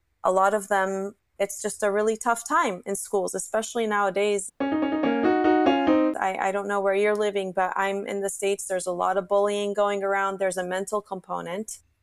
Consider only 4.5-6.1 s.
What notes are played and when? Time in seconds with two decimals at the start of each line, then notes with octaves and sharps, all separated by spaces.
4.60 C#4
4.72 D#4
4.82 C#4
4.92 D#4
5.03 A#3 C#4
5.23 D#4 F#4
5.44 D#4 F#4
5.65 C#4 F4
5.87 C4 D#4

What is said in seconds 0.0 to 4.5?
a lot of them it's just a really tough time in schools, especially nowadays.